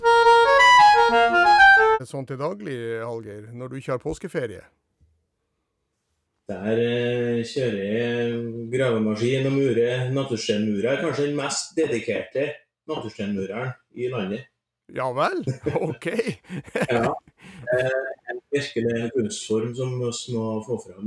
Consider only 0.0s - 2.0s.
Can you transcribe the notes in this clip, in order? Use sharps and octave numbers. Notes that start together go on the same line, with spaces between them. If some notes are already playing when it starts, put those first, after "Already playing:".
A#4
A#4
C#5
B5
G#5
A#4
A#3
F4
G#5
G5
A4